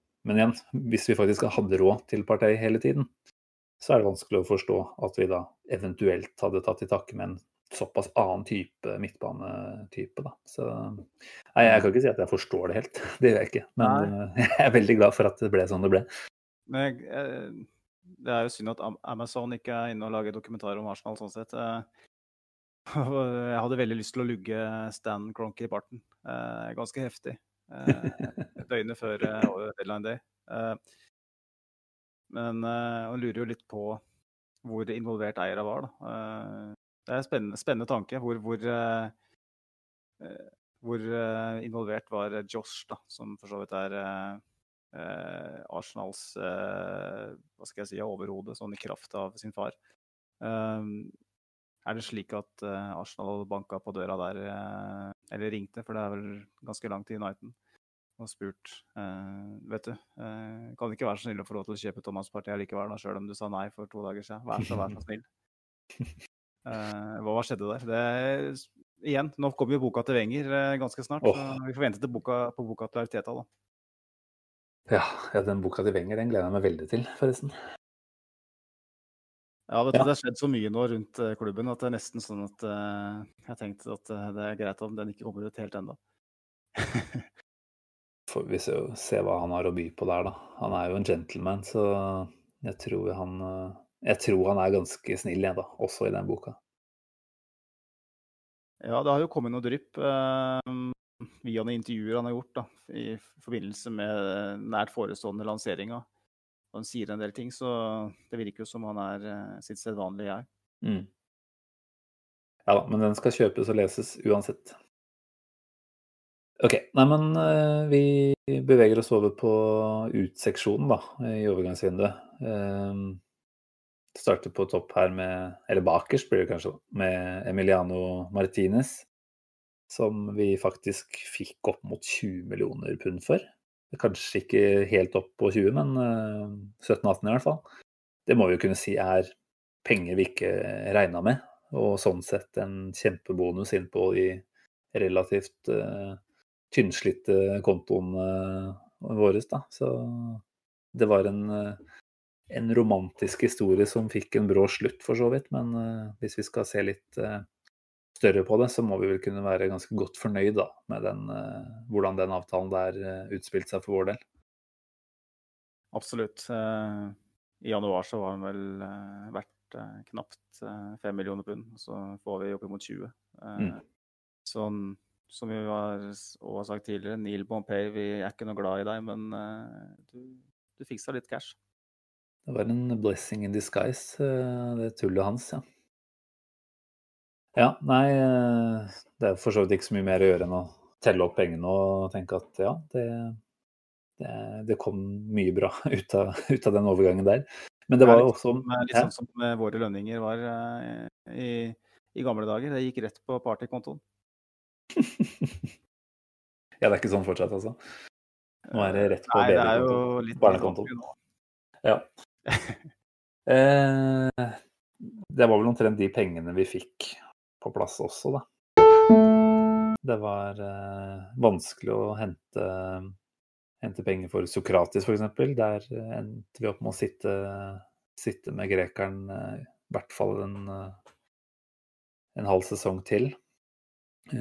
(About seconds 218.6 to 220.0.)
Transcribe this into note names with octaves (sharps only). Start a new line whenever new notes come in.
A4
A3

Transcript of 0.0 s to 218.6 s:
men igjen, hvis vi faktisk hadde råd til Partey hele tiden, så er det vanskelig å forstå at vi da eventuelt hadde tatt i takke med en såpass annen type midtbanetype. Da. Så nei, jeg kan ikke si at jeg forstår det helt, det gjør jeg ikke. Men nei. jeg er veldig glad for at det ble sånn det ble. Men jeg, det er jo synd at Amazon ikke er inne og lager dokumentar om Arsenal sånn sett. Eh, jeg hadde veldig lyst til å lugge Stan Cronky i barten. Eh, ganske heftig. døgnet før deadline day. Men han lurer jo litt på hvor involvert eierne var. Da. Det er en spennende, spennende tanke. Hvor, hvor, hvor, involvert var Josh, da, som for så vidt er Arsenals hva skal jeg si, overhode, sånn i kraft av sin far. Er det slik at Arsenal banka på døra der, eller ringte, for det er vel ganske langt til Uniten? og spurt uh, vet du, uh, kan det ikke være så snill å få lov til å kjøpe Thomas Partiet likevel, da, sjøl om du sa nei for to dager siden? Vær så, vær så snill. Uh, hva skjedde der? Det, igjen, nå kommer jo boka til Wenger ganske snart. Oh. så Vi får vente boka, på boka til Arteta, da. Ja, ja, den boka til Wenger den gleder jeg meg veldig til, forresten. Ja, vet du, ja. det har skjedd så mye nå rundt klubben at det er nesten sånn at jeg tenkte tenkt at det er greit om den ikke kommer ut helt ennå. får vi se, se, hva han har å by på der, da. Han er jo en gentleman, så jeg tror han, jeg tror han er ganske snill, jeg, da. Også i den boka. Ja, det har jo kommet noe drypp eh, via noen intervjuer han har gjort da, i forbindelse med nært forestående lanseringa. Han sier en del ting, så det virker jo som han er eh, sitt sedvanlige jeg. Mm. Ja da, men den skal kjøpes og leses uansett. Ok, nei, men eh, vi beveger oss over på utseksjonen da, i overgangsvinduet. Uh, starter på topp her med, eller bakerst blir det kanskje, med Emiliano Martinez. Som vi faktisk fikk opp mot 20 millioner pund for. Kanskje ikke helt opp på 20, men uh, eh, 17-18 i hvert fall. Det må vi jo kunne si er penger vi ikke regna med, og sånn sett en kjempebonus inn på de relativt uh, tynnslitte kontoene våre. Da. Så det var en, en, romantisk historie som fikk en brå slutt, for så vidt. Men uh, hvis vi skal se litt uh, større på det, så må vi vel kunne være ganske godt fornøyd da, med den, uh, hvordan den avtalen der utspilte seg for vår del. Absolutt. I januar så var den vel verdt knapt fem millioner pund, og så får vi oppimot 20. Mm. Sånn som vi har, har sagt tidligere, Neil Bompay, vi er ikke noe glad i deg, men du, du fiksa litt cash. Det var en blessing in disguise, det tullet hans, ja. Ja, nei, det er for så vidt ikke så mye mer å gjøre enn å telle opp pengene og tenke at ja, det, det, det kom mye bra ut av, ut av, den overgangen der. Men det var jo også Litt sånn som våre lønninger var i, i, gamle dager. Det gikk rett på partykontoen. ja, det er ikke sånn fortsatt, altså? Nå er det rett på. Barnekontoen. Ja. eh, det var vel omtrent de pengene vi fikk på plass også, da.